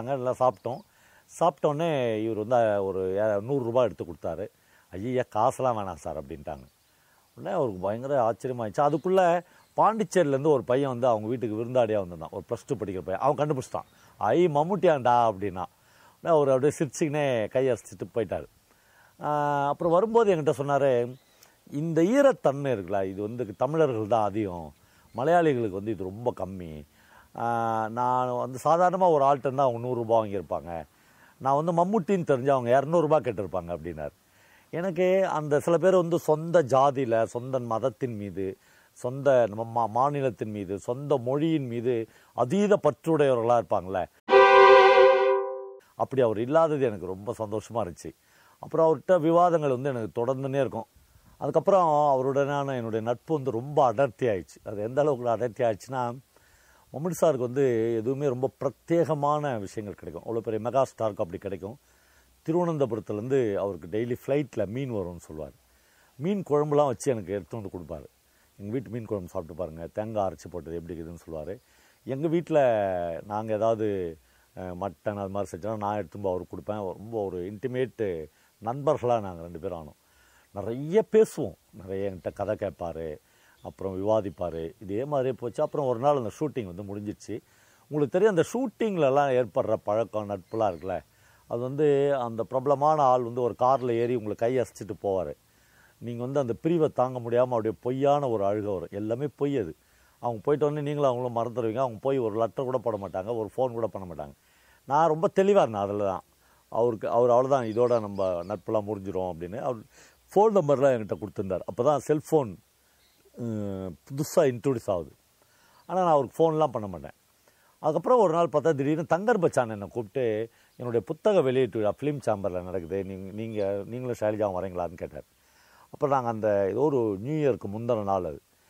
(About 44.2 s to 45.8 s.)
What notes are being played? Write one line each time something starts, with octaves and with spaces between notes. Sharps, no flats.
G4 B4 C5